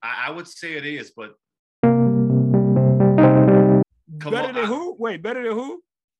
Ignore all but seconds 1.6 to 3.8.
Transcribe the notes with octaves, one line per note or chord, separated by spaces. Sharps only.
C3 A#3
G3
C3
G3
C3 C4
G3
D#4
C3 C4
G3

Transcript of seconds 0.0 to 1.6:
I, I would say it is, but